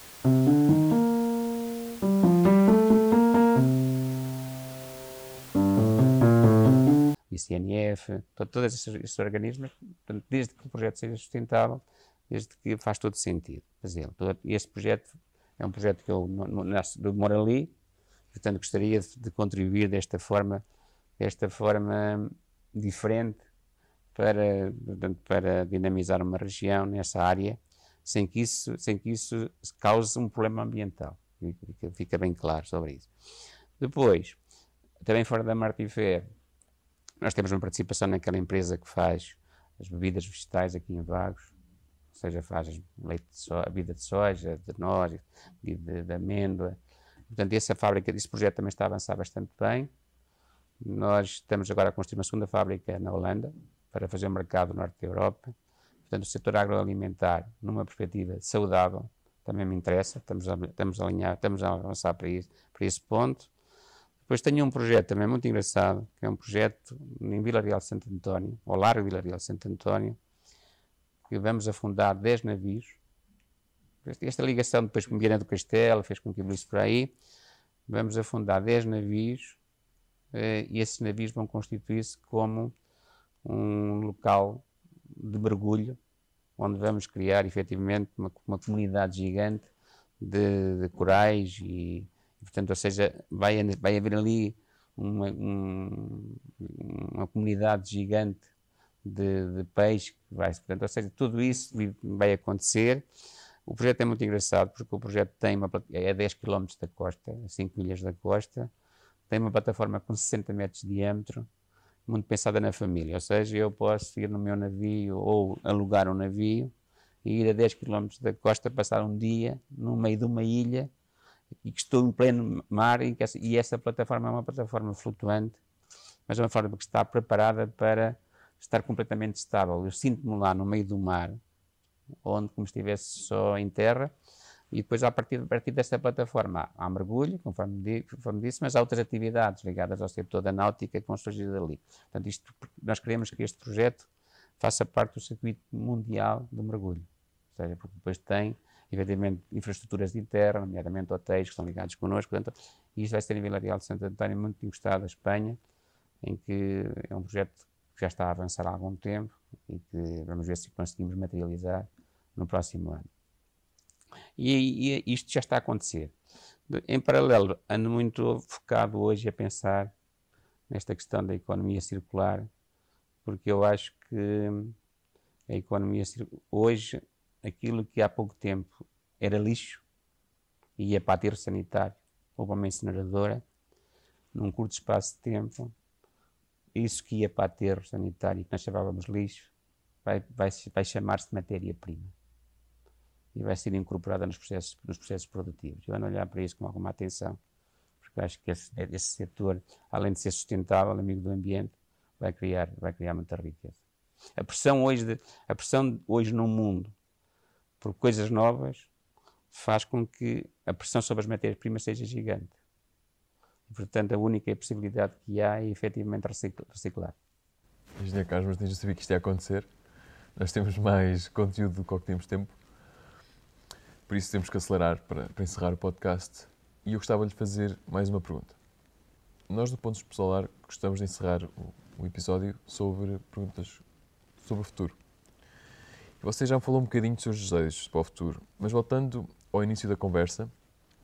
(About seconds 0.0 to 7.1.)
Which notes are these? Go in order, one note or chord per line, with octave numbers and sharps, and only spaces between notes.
C3
D3
D#3
A#3
G3
F3
G3
A3
A3
A#3
A#3
C3
G2
A2
C3
A#2
A2
C3
D3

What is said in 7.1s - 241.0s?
o ICNF, todos esses, esses organismos, portanto, desde que o projeto seja sustentável, desde que faz todo sentido fazê-lo. Este projeto é um projeto que eu moro ali, portanto gostaria de, de contribuir desta forma, desta forma diferente para, portanto, para dinamizar uma região nessa área, sem que isso, sem que isso cause um problema ambiental. Fica bem claro sobre isso. Depois, também fora da Martifer, nós temos uma participação naquela empresa que faz as bebidas vegetais aqui em Vagos, ou seja, faz leite de soja, bebida de soja, de noz, de, de, de amêndoa. Portanto, essa fábrica, esse projeto também está a avançar bastante bem. Nós estamos agora a construir uma segunda fábrica na Holanda, para fazer o mercado no norte da Europa. Portanto, o setor agroalimentar, numa perspectiva saudável, também me interessa, estamos a, estamos a alinhar, estamos a avançar para, isso, para esse ponto. Depois tenho um projeto também muito engraçado, que é um projeto em Vila Real Santo António, ao largo de Vila Real Santo António, que vamos afundar 10 navios. Esta ligação depois com Viana do Castelo fez com que eu por aí. Vamos afundar 10 navios eh, e esses navios vão constituir-se como um local de mergulho, onde vamos criar efetivamente uma, uma comunidade gigante de, de corais e, portanto, ou seja, vai, vai haver ali uma, um, uma comunidade gigante de, de vai, portanto, ou seja, tudo isso vai acontecer. O projeto é muito engraçado porque o projeto tem uma, é a 10 km da costa, a 5 milhas da costa, tem uma plataforma com 60 metros de diâmetro, muito pensada na família. Ou seja, eu posso ir no meu navio ou alugar um navio e ir a 10 km da costa, passar um dia no meio de uma ilha e que estou em pleno mar e, essa, e essa plataforma é uma plataforma flutuante, mas é uma forma que está preparada para estar completamente estável. Eu sinto-me lá no meio do mar, onde como estivesse só em terra, e depois, a partir, a partir dessa plataforma, há mergulho, conforme, conforme disse, mas há outras atividades ligadas ao setor da náutica que vão surgir dali. Portanto, isto, nós queremos que este projeto faça parte do circuito mundial do mergulho. Ou seja, porque depois tem, evidentemente, infraestruturas de terra, nomeadamente hotéis que estão ligados connosco. Portanto, isto vai ser em Vila Real de Santo António, muito encostado à Espanha, em que é um projeto que já está a avançar há algum tempo e que vamos ver se conseguimos materializar no próximo ano. E, e isto já está a acontecer. Em paralelo, ando muito focado hoje a pensar nesta questão da economia circular, porque eu acho que a economia hoje, aquilo que há pouco tempo era lixo e ia para aterro sanitário ou para uma incineradora, num curto espaço de tempo, isso que ia para aterro sanitário que nós chamávamos lixo, vai, vai, vai chamar-se matéria-prima e vai ser incorporada nos processos, nos processos produtivos. Eu ando a olhar para isso com alguma atenção, porque acho que esse, esse setor, além de ser sustentável, amigo do ambiente, vai criar, vai criar muita riqueza. A pressão hoje, de, a pressão hoje no mundo por coisas novas faz com que a pressão sobre as matérias-primas seja gigante. Portanto, a única possibilidade que há é efetivamente reciclar. Engenheiro Carlos, mas tens de saber que isto ia acontecer. Nós temos mais conteúdo do que temos tempo. Por isso temos que acelerar para, para encerrar o podcast. E eu gostava de fazer mais uma pergunta. Nós, do Pontos Solar, gostamos de encerrar o, o episódio sobre perguntas sobre o futuro. Você já falou um bocadinho dos seus desejos para o futuro, mas voltando ao início da conversa,